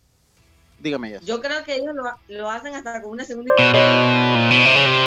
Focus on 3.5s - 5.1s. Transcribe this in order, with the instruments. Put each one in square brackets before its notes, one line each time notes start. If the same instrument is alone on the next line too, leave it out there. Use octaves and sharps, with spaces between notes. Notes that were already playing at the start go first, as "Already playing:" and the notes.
Already playing: [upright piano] C5 D5
[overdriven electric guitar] B2
[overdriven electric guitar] B2 [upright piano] C#5 D#5
[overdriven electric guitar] A#2
B2
C3
C#3
C3